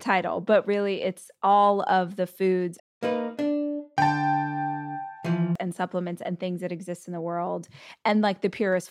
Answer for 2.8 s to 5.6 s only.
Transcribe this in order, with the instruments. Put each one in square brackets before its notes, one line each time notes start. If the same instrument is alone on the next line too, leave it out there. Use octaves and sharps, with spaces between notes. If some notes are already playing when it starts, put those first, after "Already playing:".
[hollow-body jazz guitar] A#3 D#4 B4
D4
[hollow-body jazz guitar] D3 [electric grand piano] G5 A5
[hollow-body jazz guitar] E3 F3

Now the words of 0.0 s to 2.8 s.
title, but really it's all of the foods